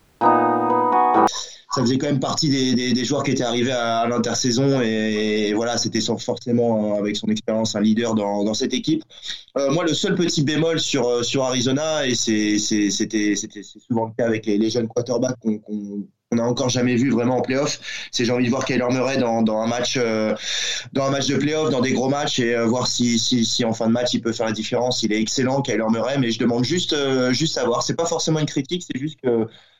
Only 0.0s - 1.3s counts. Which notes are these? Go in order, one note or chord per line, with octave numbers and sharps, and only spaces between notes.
A#2 B3 D#4
B4
F#4 G#5
A2 E3 G3 B3